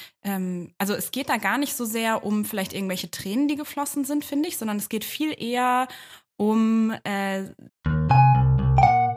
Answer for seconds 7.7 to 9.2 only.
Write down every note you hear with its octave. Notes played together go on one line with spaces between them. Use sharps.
D#2
C3 G#5
C2
C2
G5
A#2 F#5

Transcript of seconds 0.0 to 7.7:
ähm, also es geht da gar nicht so sehr um vielleicht irgendwelche Tränen, die geflossen sind, finde ich, sondern es geht viel eher um äh,